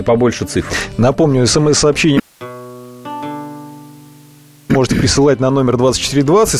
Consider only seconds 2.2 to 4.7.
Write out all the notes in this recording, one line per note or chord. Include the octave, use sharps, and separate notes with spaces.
B2
D4
D3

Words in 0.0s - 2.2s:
побольше цифр. Напомню, смс-сообщение